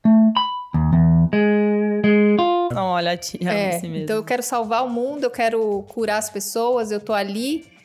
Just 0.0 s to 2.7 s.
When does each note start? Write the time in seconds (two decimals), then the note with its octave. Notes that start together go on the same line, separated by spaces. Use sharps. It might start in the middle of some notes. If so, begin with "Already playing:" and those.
0.05 A3
0.37 B5
0.74 D#2
0.93 E2
1.33 G#3
2.04 G#3
2.39 F4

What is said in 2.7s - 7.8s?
não olha a ti, É, si mesmo. então eu quero salvar o mundo, eu quero curar as pessoas, eu tô ali